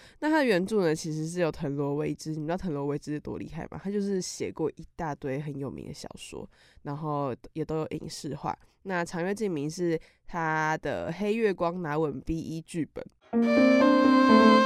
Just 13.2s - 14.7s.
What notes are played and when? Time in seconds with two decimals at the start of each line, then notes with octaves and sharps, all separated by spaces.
13.33 A#3
13.45 D5
13.57 C4
13.80 D4 C5
14.04 C4
14.29 A3
14.41 A3